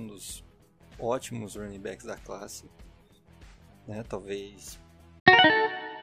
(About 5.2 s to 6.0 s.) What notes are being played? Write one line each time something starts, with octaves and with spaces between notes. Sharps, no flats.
F#4
A#4
F#5
D#4
A4